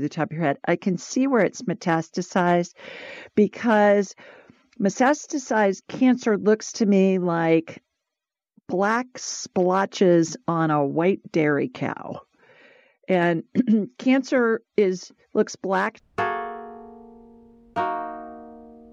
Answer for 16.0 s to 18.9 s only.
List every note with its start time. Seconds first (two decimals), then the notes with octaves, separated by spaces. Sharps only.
16.18 A#3 F#4 G#4 A4
17.76 A#3 D#4 F#4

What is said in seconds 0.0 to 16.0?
the top of your head. I can see where it's metastasized because metastasized cancer looks to me like black splotches on a white dairy cow. And cancer is looks black